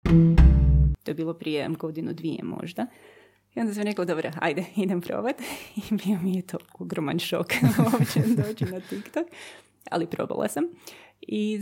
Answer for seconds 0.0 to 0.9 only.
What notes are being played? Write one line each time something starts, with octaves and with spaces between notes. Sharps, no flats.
E3 F#3
C2 D3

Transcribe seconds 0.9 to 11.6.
To je bilo prije godinu, dvije možda. I onda sam rekla, dobro, ajde, idem probat. I bio mi je to ogroman šok uopće doći na TikTok, ali probala sam. I